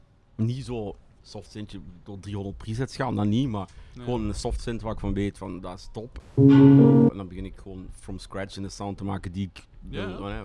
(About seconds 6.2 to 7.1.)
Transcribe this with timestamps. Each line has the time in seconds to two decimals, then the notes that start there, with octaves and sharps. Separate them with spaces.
6.37 C#3
6.58 C#3
6.79 A#3